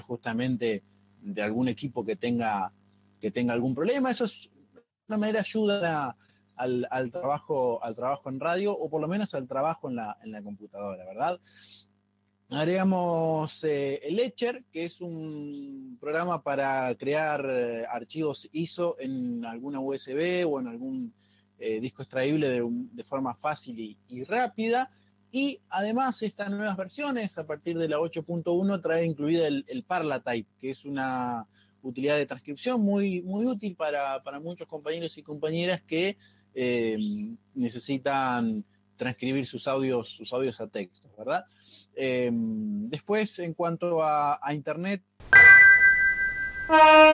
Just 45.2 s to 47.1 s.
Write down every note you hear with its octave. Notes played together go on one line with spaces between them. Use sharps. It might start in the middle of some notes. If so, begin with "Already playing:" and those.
G6 B6
D#4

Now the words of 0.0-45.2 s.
justamente de algún equipo que tenga, que tenga algún problema. Eso es una manera ayuda al, trabajo, al trabajo en radio o por lo menos al trabajo en la, en la computadora, ¿verdad? Agregamos eh, el Etcher, que es un programa para crear eh, archivos ISO en alguna USB o en algún eh, disco extraíble de, forma fácil y, rápida. Y además estas nuevas versiones, a partir de la 8.1, trae incluida el, el Parlatype, que es una utilidad de transcripción muy, muy útil para, para muchos compañeros y compañeras que eh, necesitan transcribir sus audios, sus audios a texto, ¿verdad? Eh, después, en cuanto a, Internet,